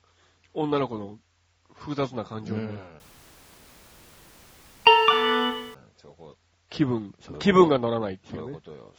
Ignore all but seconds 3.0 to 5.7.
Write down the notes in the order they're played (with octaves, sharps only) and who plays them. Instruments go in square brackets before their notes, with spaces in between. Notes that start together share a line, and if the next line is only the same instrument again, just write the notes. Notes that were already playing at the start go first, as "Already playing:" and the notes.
[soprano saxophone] A4 [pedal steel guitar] A#5
[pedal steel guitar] B3 F#5 D6